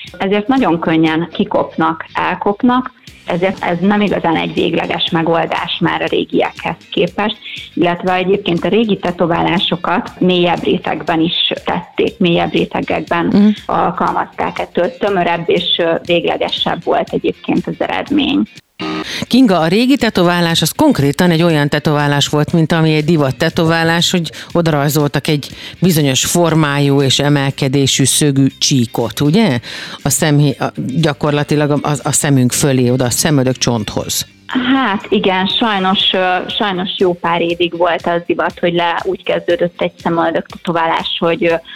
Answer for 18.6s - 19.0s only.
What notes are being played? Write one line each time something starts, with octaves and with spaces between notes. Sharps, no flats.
F3 D#4 G4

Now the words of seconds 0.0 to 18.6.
ezért nagyon könnyen kikopnak, elkopnak, ezért ez nem igazán egy végleges megoldás már a régiekhez képest, illetve egyébként a régi tetoválásokat mélyebb rétegben is tették, mélyebb rétegekben mm. alkalmazták, ettől tömörebb és véglegesebb volt egyébként az eredmény.